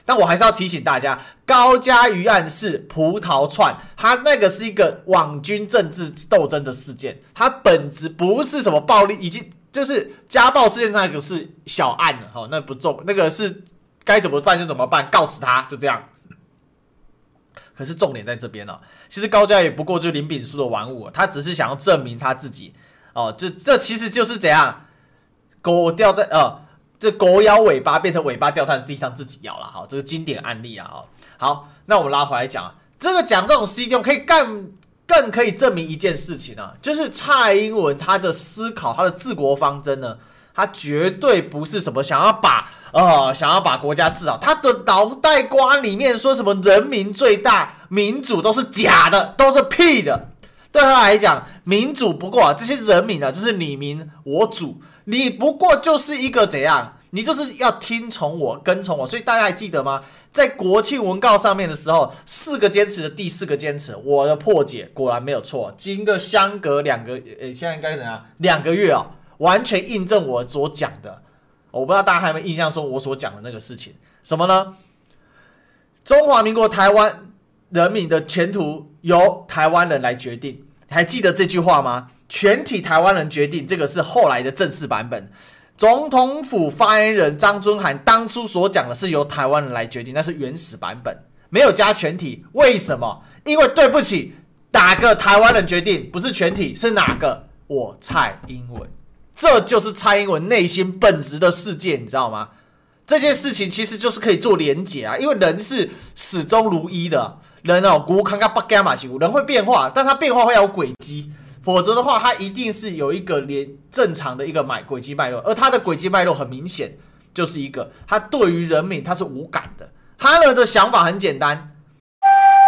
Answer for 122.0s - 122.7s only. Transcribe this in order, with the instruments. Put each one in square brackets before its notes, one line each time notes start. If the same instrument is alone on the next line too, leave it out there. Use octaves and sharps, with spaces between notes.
[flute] G5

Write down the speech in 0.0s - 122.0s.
但我还是要提醒大家，高嘉瑜案是葡萄串，他那个是一个网军政治斗争的事件，它本质不是什么暴力，已经。就是家暴事件那个是小案了哈，那不重，那个是该怎么办就怎么办，告死他就这样。可是重点在这边呢，其实高家也不过就是林炳枢的玩物，他只是想要证明他自己哦，这这其实就是怎样，狗掉在呃，这狗咬尾巴变成尾巴掉在地上自己咬了哈，这个经典案例啊。好，那我们拉回来讲，这个讲这种 C 用可以干。更可以证明一件事情啊，就是蔡英文他的思考，他的治国方针呢，他绝对不是什么想要把呃想要把国家治好，他的脑袋瓜里面说什么人民最大，民主都是假的，都是屁的。对他来讲，民主不过啊，这些人民啊，就是你民我主，你不过就是一个怎样？你就是要听从我，跟从我，所以大家还记得吗？在国庆文告上面的时候，四个坚持的第四个坚持，我的破解果然没有错。经过相隔两个，呃，现在应该怎样？两个月啊、完全印证我所讲的。我不知道大家还有没有印象，说我所讲的那个事情，什么呢？中华民国台湾人民的前途由台湾人来决定，还记得这句话吗？全体台湾人决定，这个是后来的正式版本。总统府发言人张尊涵当初所讲的是由台湾人来决定，那是原始版本，没有加全体。为什么？因为对不起，哪个台湾人决定不是全体，是哪个？我蔡英文，这就是蔡英文内心本质的世界，你知道吗？这件事情其实就是可以做连结啊，因为人是始终如一的，人哦，古康卡巴伽马西人会变化，但他变化会有轨迹。否则的话，他一定是有一个连正常的一个脉轨迹脉络，而他的轨迹脉络很明显，就是一个他对于人民他是无感的，他的的想法很简单，